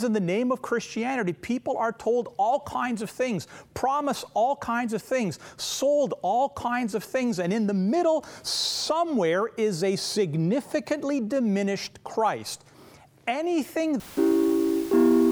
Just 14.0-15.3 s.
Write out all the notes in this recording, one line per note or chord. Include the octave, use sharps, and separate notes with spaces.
C#4 E4 G4
B3 E4 G4